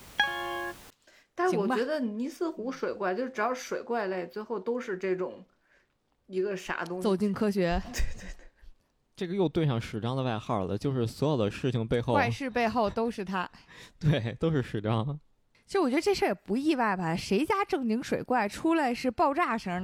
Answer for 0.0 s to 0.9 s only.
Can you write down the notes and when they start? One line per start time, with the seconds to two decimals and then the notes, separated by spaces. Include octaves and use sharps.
0.20 G#5
0.23 C#5
0.27 F4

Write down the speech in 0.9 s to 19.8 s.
但是我觉得尼斯湖水怪就是只要是水怪类，最后都是这种一个啥东西。走进科学，对对对这个又对上史章的外号了，就是所有的事情背后，怪事背后都是他。对，都是史章。其实我觉得这事儿也不意外吧？谁家正经水怪出来是爆炸声？